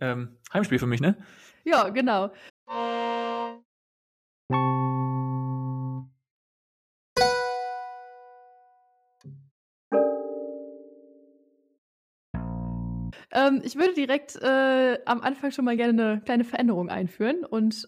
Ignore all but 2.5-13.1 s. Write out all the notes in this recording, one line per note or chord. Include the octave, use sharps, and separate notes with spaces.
A#3 C5 D5 A#5
C3 C4 A5 C#6
B4 F#5
C#4 D4 G4 A4 A#4 D5
A#1